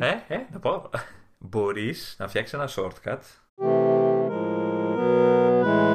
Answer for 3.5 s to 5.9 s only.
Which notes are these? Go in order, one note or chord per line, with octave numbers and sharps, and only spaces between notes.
C3 E3 A3 G4
A2 F3 G#3 A#4
B2 F#3 B3
A2 E3 G#3 B4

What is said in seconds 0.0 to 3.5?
Ε, ε, να πω. Μπορείς να φτιάξεις ένα shortcut